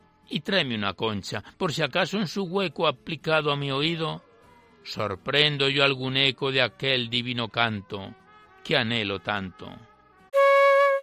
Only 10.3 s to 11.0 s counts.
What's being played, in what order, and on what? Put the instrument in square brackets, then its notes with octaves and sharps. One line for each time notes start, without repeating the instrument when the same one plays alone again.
[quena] C#5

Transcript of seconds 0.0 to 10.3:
y tráeme una concha, por si acaso en su hueco aplicado a mi oído sorprendo yo algún eco de aquel divino canto que anhelo tanto.